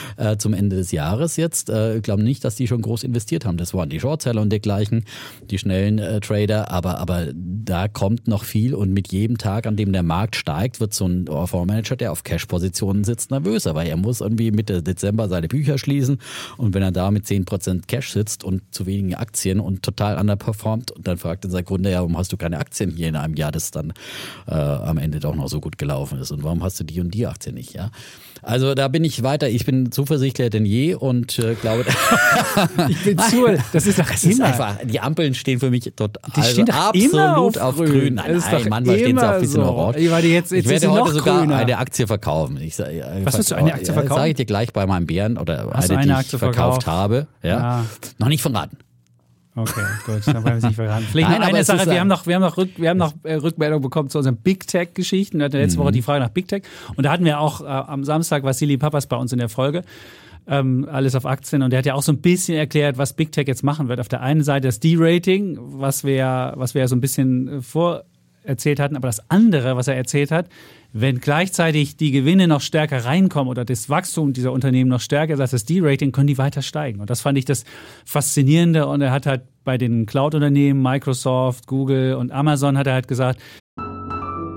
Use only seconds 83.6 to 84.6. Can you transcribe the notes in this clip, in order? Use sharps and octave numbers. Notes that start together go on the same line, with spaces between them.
F#1 E6
F#1 E6
D6
E3